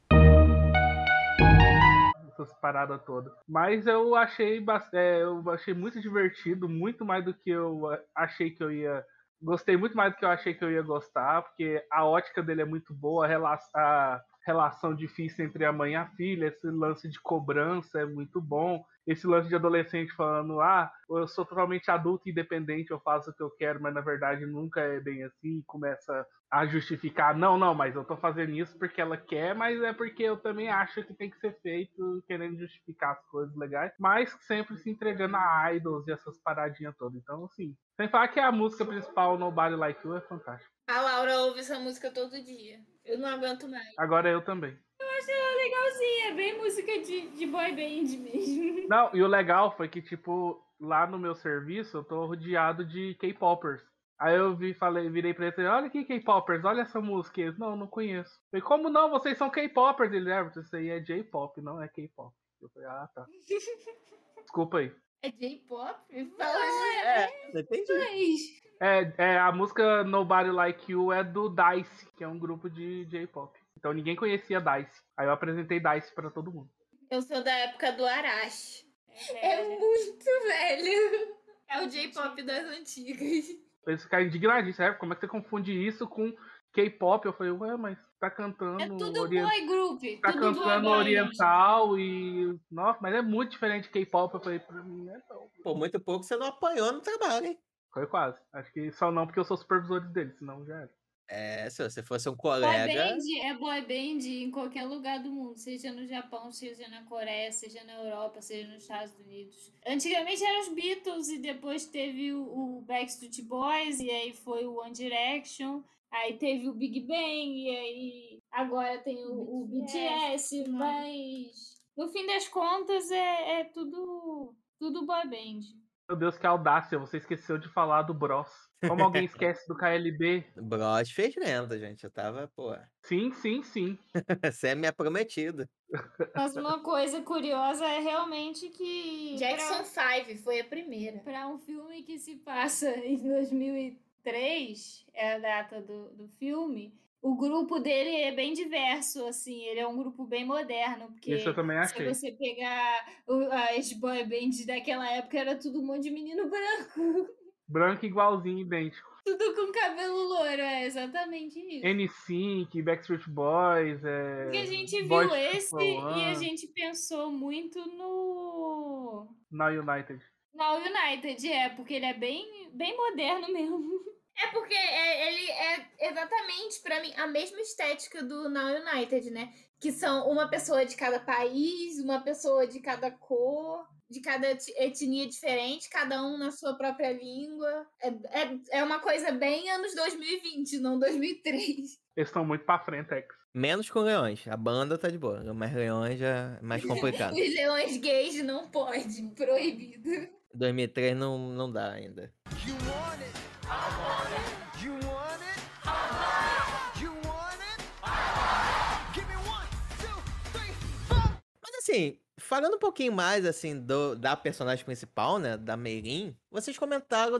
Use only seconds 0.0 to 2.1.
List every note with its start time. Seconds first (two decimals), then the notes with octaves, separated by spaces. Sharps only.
0.11 D#2 D#3 D#5
0.74 F#5
1.07 F#5
1.39 G#1 F#2 D#3 G#5
1.60 A#5
1.81 B5